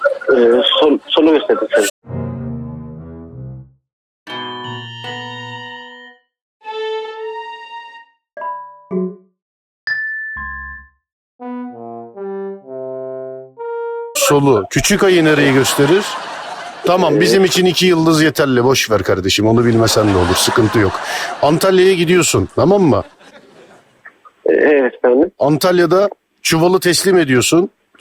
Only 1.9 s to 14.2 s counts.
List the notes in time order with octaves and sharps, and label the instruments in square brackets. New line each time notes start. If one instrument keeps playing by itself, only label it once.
[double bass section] F1 F#2 C3 D#3 A#3
D#2
E2
C2
[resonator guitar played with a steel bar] G#2 B2 [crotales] A6 G7
[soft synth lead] A#2 [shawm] A#5 [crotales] F#7
[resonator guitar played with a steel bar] B3 [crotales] A#6 F#7
[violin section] A4
A#5
[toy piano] D5 B5
[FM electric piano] F#3 [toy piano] F#4 G#4
[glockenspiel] A6
[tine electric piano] C#2 C6 G#6
[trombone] B3
A#2
G3
C3
A#4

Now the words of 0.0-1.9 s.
Ee, sol, solu gösterdi efendim.